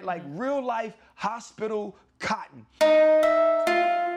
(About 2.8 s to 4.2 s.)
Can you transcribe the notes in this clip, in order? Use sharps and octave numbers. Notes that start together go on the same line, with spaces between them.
D#4
E5
F4